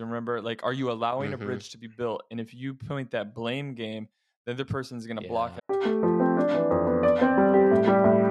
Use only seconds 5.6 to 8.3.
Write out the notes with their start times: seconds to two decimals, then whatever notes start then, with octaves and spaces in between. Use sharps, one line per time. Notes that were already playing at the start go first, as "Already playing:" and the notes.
5.69 G4
5.85 A3
6.03 F3
6.20 C4
6.37 D4
6.54 E3
6.71 F2
6.87 B3
7.03 D5
7.21 C4
7.38 G3
7.54 G4
7.71 A2
7.87 G3
8.04 A2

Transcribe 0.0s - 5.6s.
Remember, like, are you allowing Mhm. a bridge to be built? And if you point that blame game, the other person's going to block Yeah.